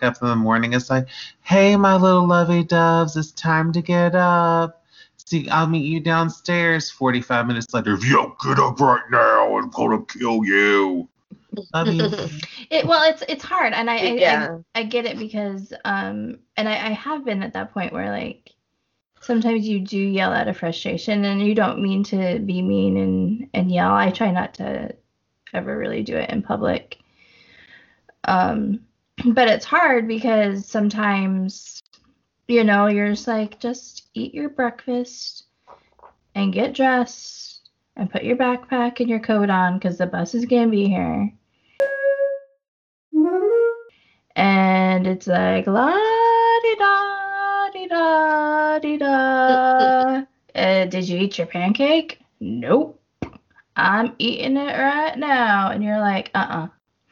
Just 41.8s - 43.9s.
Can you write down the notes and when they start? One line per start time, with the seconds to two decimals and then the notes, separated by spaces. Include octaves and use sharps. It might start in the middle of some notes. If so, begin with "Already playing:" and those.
Already playing: C#5
43.12 D#4
43.22 F4
43.30 F#4
43.39 G#4
43.48 A#4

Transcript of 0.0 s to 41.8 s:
up in the morning, it's like, hey, my little lovey doves, it's time to get up. See, I'll meet you downstairs. 45 minutes later, if you don't get up right now, I'm gonna kill you. Love you. it, well, it's it's hard, and I I, I I get it because um, and I, I have been at that point where like sometimes you do yell out of frustration, and you don't mean to be mean and and yell. I try not to ever really do it in public. Um, but it's hard because sometimes you know you're just like just eat your breakfast and get dressed and put your backpack and your coat on because the bus is gonna be here